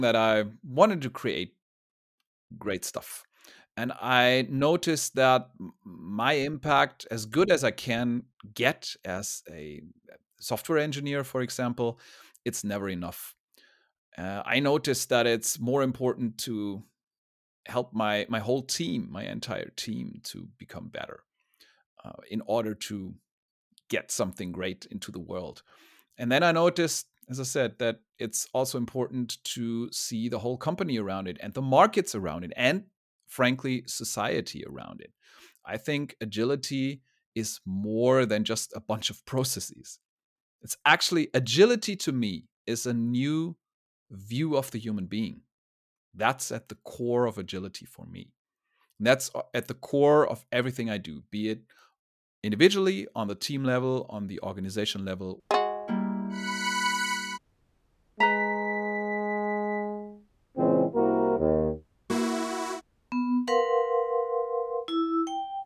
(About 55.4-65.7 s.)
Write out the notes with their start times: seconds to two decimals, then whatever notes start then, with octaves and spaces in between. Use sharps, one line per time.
55.51 G#3 F#4
55.88 G3 A#3 E4
56.29 B5 F#6 C#7
58.20 G#3 B4 A#5 B6
60.57 A#2 C#3 E3 G#3 C4
60.94 C2 A#3 C4 E4 F#4 A#4
61.38 D#2
62.10 A#3 E4 F#4
63.12 B3
63.48 A#4 B4 F5 F#5 C6
64.88 E4 E6
65.27 G5